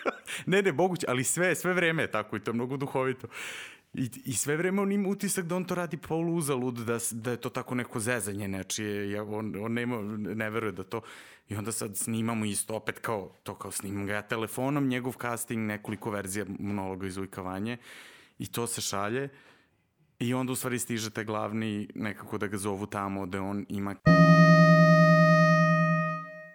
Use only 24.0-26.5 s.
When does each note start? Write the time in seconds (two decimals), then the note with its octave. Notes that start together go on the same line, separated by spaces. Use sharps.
24.07 E3 F3 C#4 D#5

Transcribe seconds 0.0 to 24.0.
ne, ne, moguće, ali sve, sve vreme je tako i to je mnogo duhovito. I, I sve vreme on ima utisak da on to radi polu uzalud, da, da je to tako neko zezanje nečije, ja, on, on nema, ne veruje da to... I onda sad snimamo isto, opet kao, to kao snimam ga ja telefonom, njegov casting, nekoliko verzija monologa iz ujkavanje i to se šalje. I onda u stvari stiže taj glavni nekako da ga zovu tamo da on ima